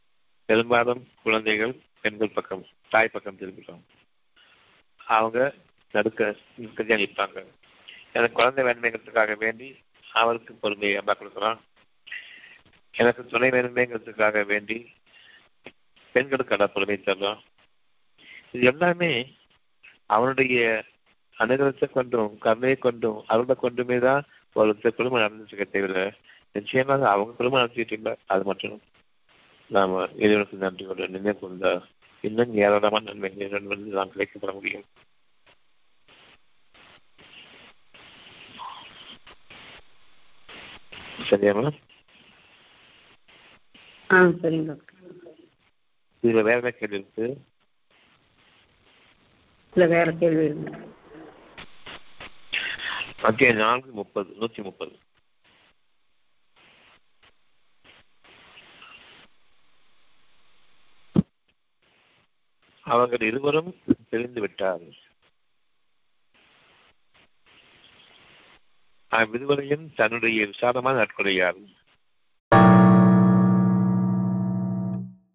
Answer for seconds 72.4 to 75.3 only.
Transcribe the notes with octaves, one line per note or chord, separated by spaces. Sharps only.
B1 A2 A#4 C#5 D5 G5